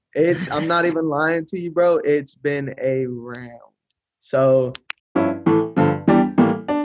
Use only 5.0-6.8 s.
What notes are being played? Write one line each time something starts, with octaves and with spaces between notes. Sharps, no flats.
G2 F3 C#4 E4
A2 E3 A3
G2 D3 F3
E2 E3 G3 D4 G4
A2 E3 G3 A#3
D4